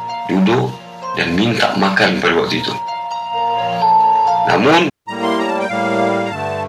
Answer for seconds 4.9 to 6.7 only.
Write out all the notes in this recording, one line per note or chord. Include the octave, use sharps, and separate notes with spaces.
A2 G3 A#3 A#5
C6
A#5
A5
G5
A2 G3 A#3 F5
A#5
G2 D3 A3 A5